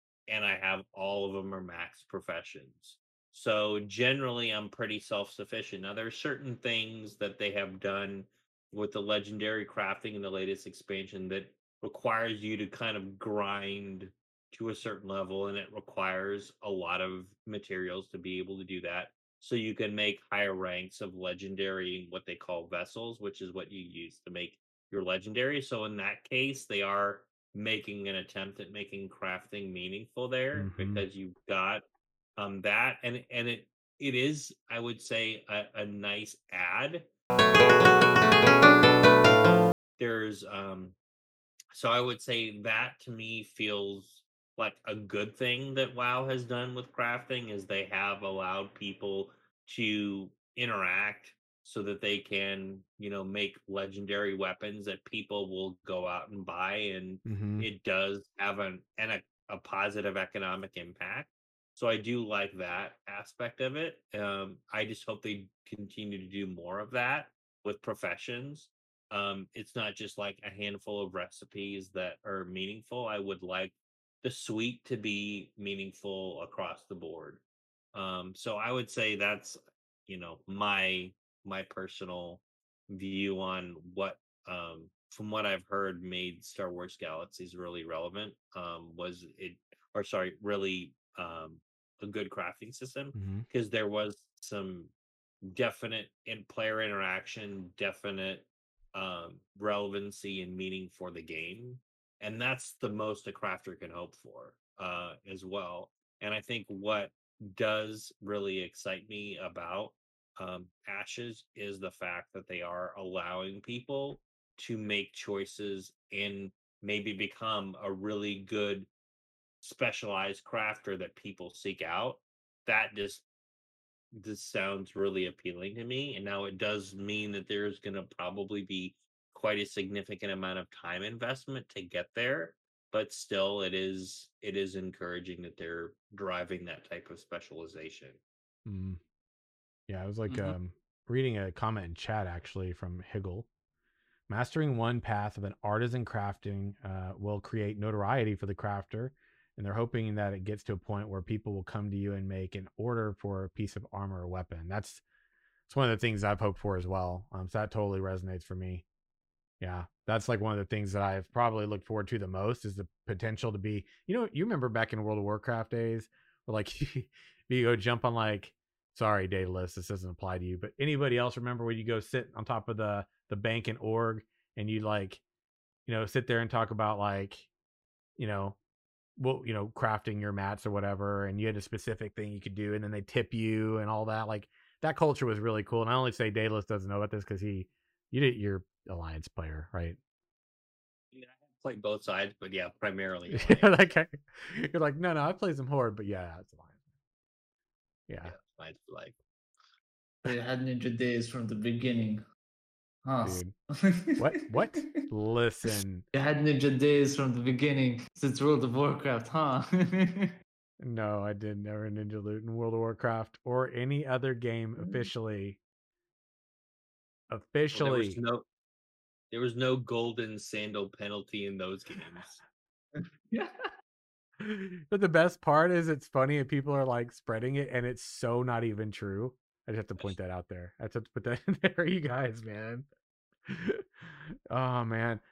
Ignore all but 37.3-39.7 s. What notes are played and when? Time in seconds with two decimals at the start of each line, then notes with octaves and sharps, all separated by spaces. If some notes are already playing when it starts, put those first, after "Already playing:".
Already playing: B2 F#3
37.39 A3 C#5
37.54 G#4
37.60 B2
37.69 F#4
37.80 F#3 F#4
38.01 B2 F#4
38.16 F#4
38.22 A3
38.32 G#4
38.42 B2 C#4
38.62 F#3 D4
38.83 B2 A4
39.03 A3 B4
39.24 A2 F5
39.44 F3